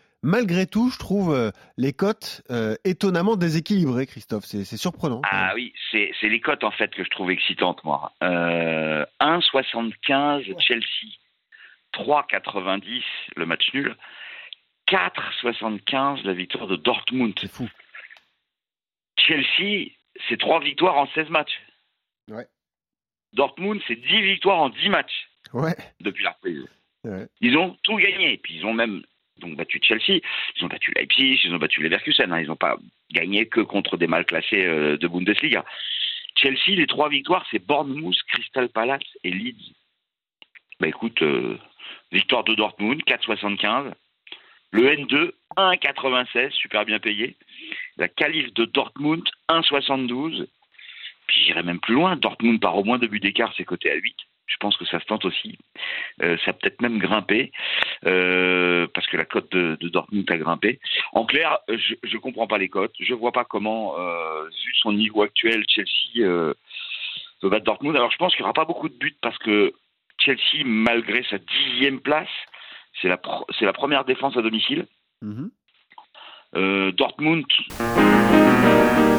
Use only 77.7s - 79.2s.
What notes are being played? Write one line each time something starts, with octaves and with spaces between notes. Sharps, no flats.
A#2
F3 G#3 C4 D#4
A#2
F3 G#3 C4 D#4
B2
G3 A#3 D#4
B2
G3 A#3 D#4